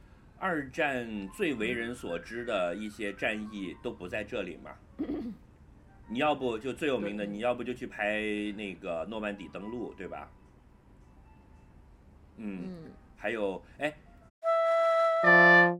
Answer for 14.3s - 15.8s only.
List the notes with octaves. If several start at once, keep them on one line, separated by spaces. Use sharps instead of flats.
E5
F3 D5